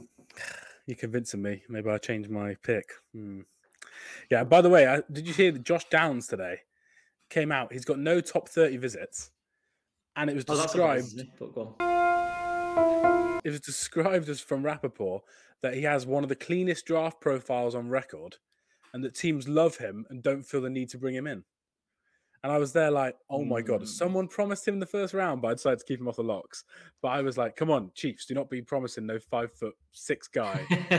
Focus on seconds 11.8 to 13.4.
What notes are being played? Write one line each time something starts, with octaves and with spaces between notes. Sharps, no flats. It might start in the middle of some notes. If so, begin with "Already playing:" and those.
Already playing: F4
E4
F4